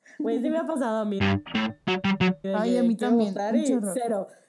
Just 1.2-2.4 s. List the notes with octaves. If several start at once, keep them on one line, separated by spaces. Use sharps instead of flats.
G2
A2
F#3
G3
F#3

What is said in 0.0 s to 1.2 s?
Güey, sí me ha pasado a mí.